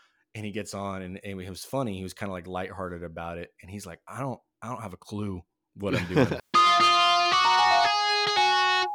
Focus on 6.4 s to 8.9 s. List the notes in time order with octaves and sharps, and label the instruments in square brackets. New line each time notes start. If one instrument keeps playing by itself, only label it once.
[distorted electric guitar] F4 [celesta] D#6
[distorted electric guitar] F4 [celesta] D#6
[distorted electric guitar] F#4 [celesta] D6
[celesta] A#5
G#5
F5
[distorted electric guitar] G#4
G#4
[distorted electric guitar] F#4 [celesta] G#5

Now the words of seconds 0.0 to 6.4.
And he gets on, and, and it was funny. He was kind of like lighthearted about it, and he's like, "I don't, I don't have a clue what I'm doing.